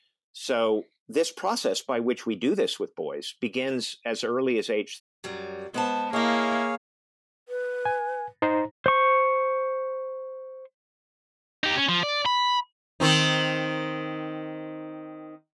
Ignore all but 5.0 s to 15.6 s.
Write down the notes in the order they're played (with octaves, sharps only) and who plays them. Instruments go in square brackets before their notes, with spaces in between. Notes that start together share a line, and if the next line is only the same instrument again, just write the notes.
[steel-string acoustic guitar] F#2 F#3 G3
[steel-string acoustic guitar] G#3 C5 A5 [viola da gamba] B3
[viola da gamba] A#3 [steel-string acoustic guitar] E4 D#5 [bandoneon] G#4 C#5 F5
[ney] B4
[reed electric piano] G#5
D#4 C5 A#5
[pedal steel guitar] C5 C#6
[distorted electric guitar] D#4 G4
C#4
F3
D5
B5
[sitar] D#3 C4 D#4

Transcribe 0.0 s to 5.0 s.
So this process by which we do this with boys begins as early as age